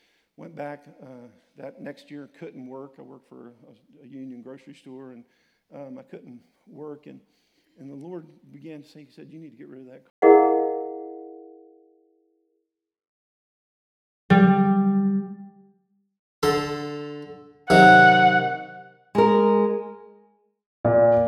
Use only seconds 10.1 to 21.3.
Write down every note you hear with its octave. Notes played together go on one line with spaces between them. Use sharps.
E4 G#4 A#4 D#5 F5 F#5
G3
D3 A4 C6
C3 D#3 F#3 F#5
G#3 A#4
A#2